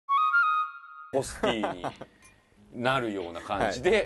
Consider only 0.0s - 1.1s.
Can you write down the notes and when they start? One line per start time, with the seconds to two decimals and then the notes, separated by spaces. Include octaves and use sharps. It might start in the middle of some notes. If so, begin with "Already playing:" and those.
0.09 C#6
0.18 D#6
0.32 F6
0.43 D#6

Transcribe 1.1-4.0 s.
ホスティーになるような感じで、はい。